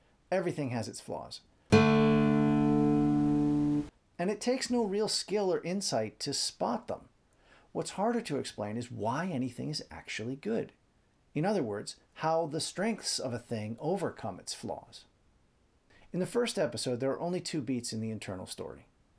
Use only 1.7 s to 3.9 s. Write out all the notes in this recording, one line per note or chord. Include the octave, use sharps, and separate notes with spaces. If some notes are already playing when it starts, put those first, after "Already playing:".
D3 A3